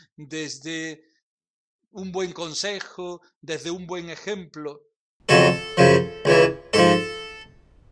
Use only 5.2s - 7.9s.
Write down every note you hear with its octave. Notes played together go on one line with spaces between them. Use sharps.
F2 C#3 F#3 A4
F#2 C#3 F3
C#2 C#3 E3
G#2 F3 A4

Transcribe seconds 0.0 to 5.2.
desde un buen consejo, desde un buen ejemplo,